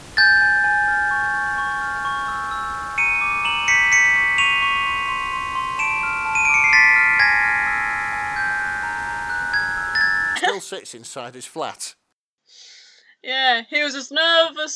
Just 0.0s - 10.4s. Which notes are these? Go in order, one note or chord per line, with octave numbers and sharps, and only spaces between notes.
G#5 G6 A6
G#5
G#5
F6
C#6
C#6
C#6
F6
C#6
E6
E6
E6
A#5 C#7 D#7
D6
A#5 E7 F#7
G6 B6 C#7
G6 B6 C#7
C#6
C#6 D#7 F7
C#6
C6
C6
C6
C6
A5 D7 E7
F6
A5
D#7
D7
D6 C#7
C7
C6 A6 B6
F6
G#5 G#6 A#6
F6
E6
E6
G#5
G6
F#6
A#5
A#5
F#6
E6 G#6
E6
A6
E6 G#6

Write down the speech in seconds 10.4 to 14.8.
still sits inside his flat. Yeah, he was as nervous